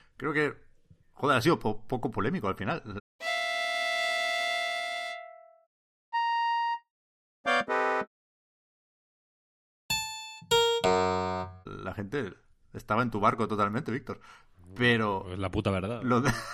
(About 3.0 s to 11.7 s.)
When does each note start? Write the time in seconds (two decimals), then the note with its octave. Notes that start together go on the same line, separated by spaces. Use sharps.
3.22 E5 F5
6.14 A#5
7.46 B3 C#5 D5 F5 D6 G6
7.69 C4 G4 A4 B4 D#5
9.90 A5
10.51 A#4
10.84 F#2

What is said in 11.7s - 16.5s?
La gente estaba en tu barco totalmente, Víctor. Pero Es la puta verdad. lo de,